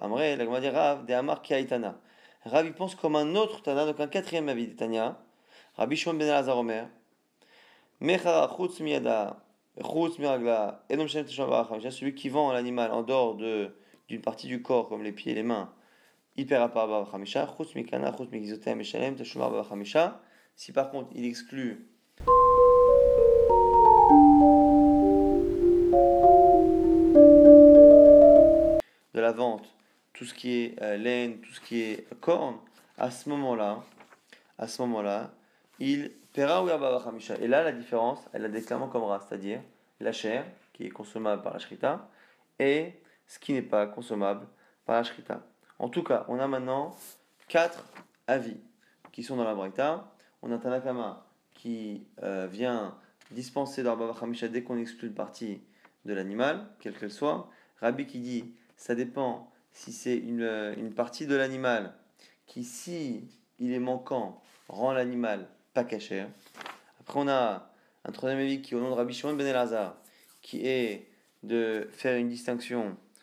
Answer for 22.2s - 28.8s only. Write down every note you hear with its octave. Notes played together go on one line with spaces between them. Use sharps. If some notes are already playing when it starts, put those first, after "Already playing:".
B4 C6
B4
C#5
A#4
F#4 A#5
A#5
A4
A5
G#5
D4 G5
D5 G5
D4
G4
F4
F4
C#5 F5
F#4 F5
E4
E4
D4 D5
D4 D5
A#4 D5
D#5
D5
E5
E4 D#5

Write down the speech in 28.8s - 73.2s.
de la vente tout ce qui est euh, laine, tout ce qui est corne, à ce moment-là, à ce moment-là, il paiera ou Hamisha. Et là, la différence, elle la déclare comme ras, c'est-à-dire la chair, qui est consommable par la shrita, et ce qui n'est pas consommable par la shrita. En tout cas, on a maintenant quatre avis qui sont dans la Braïta. On a Tanakama qui euh, vient dispenser d'Arba Hamisha dès qu'on exclut une partie de l'animal, quelle qu'elle soit. Rabbi qui dit, ça dépend si c'est une, euh, une partie de l'animal qui, si il est manquant, rend l'animal pas caché. Après, on a un troisième avis qui, au nom de Rabbi Shimon ben Elazar, qui est de faire une distinction